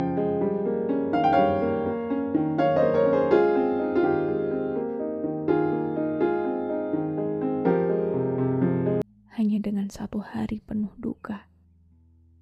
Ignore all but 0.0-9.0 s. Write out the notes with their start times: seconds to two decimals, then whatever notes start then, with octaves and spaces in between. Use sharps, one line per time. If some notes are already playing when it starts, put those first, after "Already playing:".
Already playing: C#3 F3 G#3 G5
0.17 G#3
0.41 G3
0.66 A#3
0.89 C#4
1.13 D#3 F5
1.24 G5
1.33 C#5 F5
1.38 G3
1.62 A#3
1.86 A#3
2.10 C#4
2.34 D#3
2.58 D#3 C#5 F5
2.76 C5 D#5
2.82 A#3
2.94 A#4 C#5
3.06 C#4
3.13 G#4 C5
3.31 G#3 F4 G#4
3.55 C4
3.79 D#4
3.95 F4
4.03 D#3 G4
4.28 G#3
4.51 C4
4.76 A#3
4.99 D#4
5.24 D#3
5.48 D#3 F4 G#4
5.72 A#3
5.96 D#4
6.20 G#3 F4 G#4
6.45 C4
6.69 D#4
6.93 D#3
7.17 G#3
7.41 C4
7.65 F3 G4 A#4
7.89 G#3
8.13 C3
8.38 C3
8.61 F3
8.86 G#3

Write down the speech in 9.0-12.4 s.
hanya dengan satu hari penuh duka?